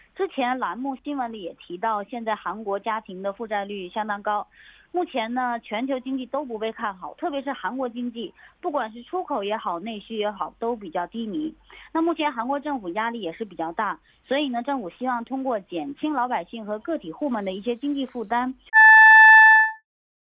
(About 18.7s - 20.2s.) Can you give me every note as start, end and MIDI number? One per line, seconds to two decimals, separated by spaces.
18.75 19.68 81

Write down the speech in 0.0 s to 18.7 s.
之前栏目新闻里也提到，现在韩国家庭的负债率相当高。目前呢，全球经济都不被看好，特别是韩国经济，不管是出口也好，内需也好，都比较低迷。那目前韩国政府压力也是比较大，所以呢，政府希望通过减轻老百姓和个体户们的一些经济负担，